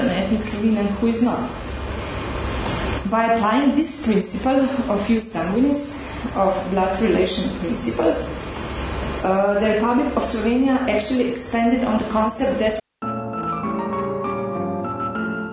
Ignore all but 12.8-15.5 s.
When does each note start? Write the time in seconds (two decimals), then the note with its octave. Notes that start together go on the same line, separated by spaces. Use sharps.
13.02 A#2 A3 C#4 E6
13.33 A2 E3 A#3 E6
13.43 E6
13.52 D6
13.63 A2 G3 C#4 C#6
13.79 A#5
13.93 C#3 G3 C#4 C#6
14.24 A#2 G3 C#4 D6
14.55 G2 F3 A#3 C#4
14.84 A#2 G3 C#4 E6
15.00 E6
15.15 A2 F3 A3 C#4 F6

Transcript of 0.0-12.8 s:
an ethnic Slovene and who is not? By applying this principle of jus sanguinis, of blood relation principle, uh, the Republic of Slovenia actually expanded on the concept that